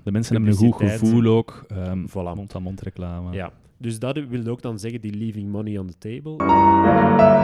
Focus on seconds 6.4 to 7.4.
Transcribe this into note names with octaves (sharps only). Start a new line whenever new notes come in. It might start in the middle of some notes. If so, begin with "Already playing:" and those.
Already playing: F#2 E3 G3 C#6
A#5
G2 D3 F#3 A#3
E5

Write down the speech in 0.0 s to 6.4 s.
De mensen hebben een goed gevoel ook. ehm Voilà. Mond-aan-mond reclame. Ja. Dus dat wil ook dan zeggen, die leaving money on the table.